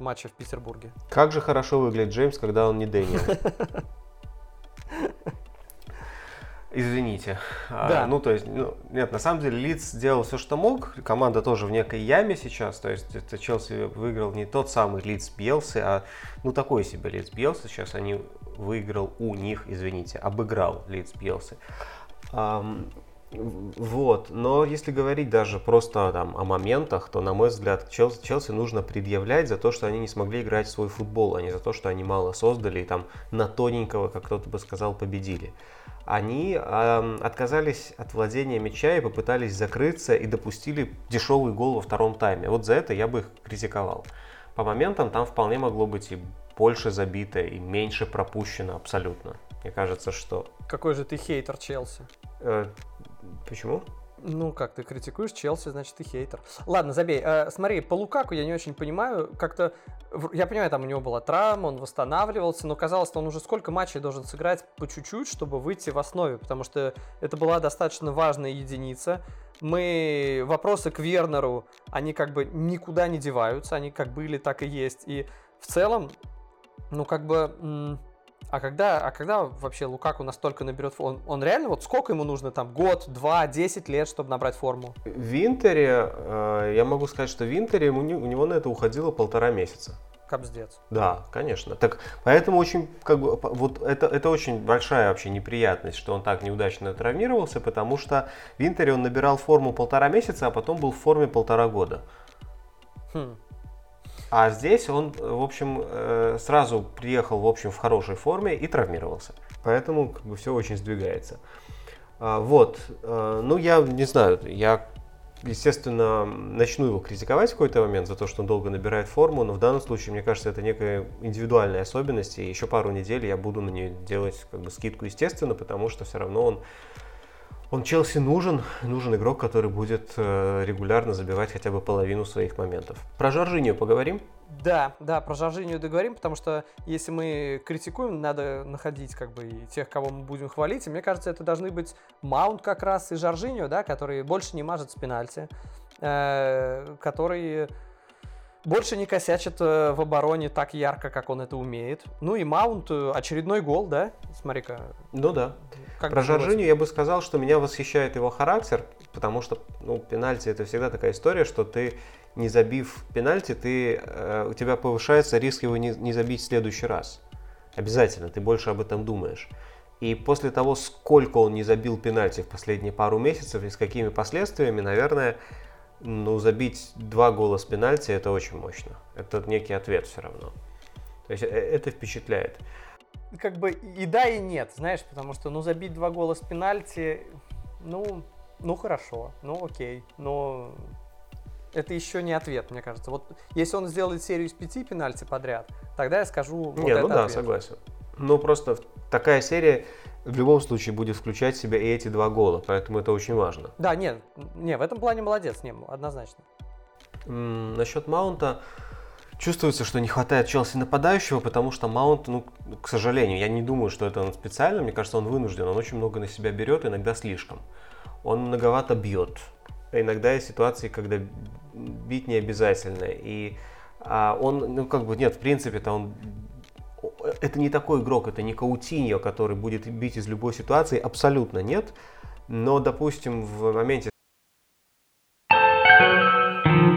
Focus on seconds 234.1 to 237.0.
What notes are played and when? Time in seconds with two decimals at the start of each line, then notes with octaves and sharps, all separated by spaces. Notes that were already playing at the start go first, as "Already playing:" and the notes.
235.51 A4 C5 A5
235.85 F#5 G6
236.00 F#3 B4
236.21 E6
236.66 D#3 F3